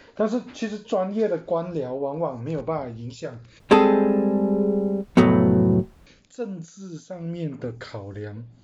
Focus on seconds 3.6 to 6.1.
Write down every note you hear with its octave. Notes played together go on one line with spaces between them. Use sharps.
G3 G#3 C4 G#4 A4
C2 F2 A2 F#3 A3 B3